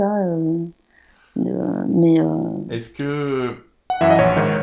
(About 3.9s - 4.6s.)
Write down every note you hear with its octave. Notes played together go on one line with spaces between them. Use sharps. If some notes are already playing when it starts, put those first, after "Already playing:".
Already playing: F#5
F#2 E3 E5
D#5
A#1 C#5
G#2 D#3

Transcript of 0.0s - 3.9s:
Hein, euh, mais. Euh... Est-ce que.